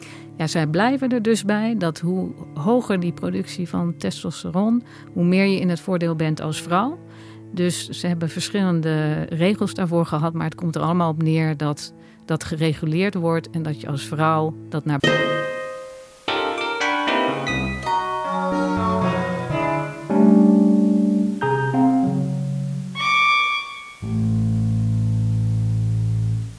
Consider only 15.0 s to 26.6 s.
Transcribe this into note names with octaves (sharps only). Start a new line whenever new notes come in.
C5 D#5
C#4 D#4 F4 G4 A4 A#4
A#4 D6
D4 F#5 G5 B5 C#6
A#3 C4 D#4 E4 G4 B4
C#3
C2 D#6 B6
F#4 D#5 A#5
F#3 C#4
C#4 D4 A#4
F#2 A3
B2 F3 B3 D#4
D3 G#3 D4 E4
G3 A3 C#4 D4
C3 G#4 A#5 G6
C4 F5
C#3 F#3
C#6 D6
A1 A2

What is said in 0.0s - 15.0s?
Ja, zij blijven er dus bij dat hoe hoger die productie van testosteron, hoe meer je in het voordeel bent als vrouw. Dus ze hebben verschillende regels daarvoor gehad, maar het komt er allemaal op neer dat dat gereguleerd wordt en dat je als vrouw dat naar